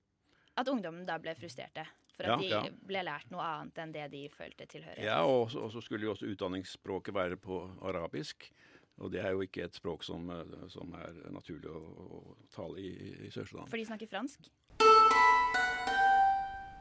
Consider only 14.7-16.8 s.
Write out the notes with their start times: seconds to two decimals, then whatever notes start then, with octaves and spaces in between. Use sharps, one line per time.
14.80 A4
15.11 B5
15.54 F#5
15.87 G5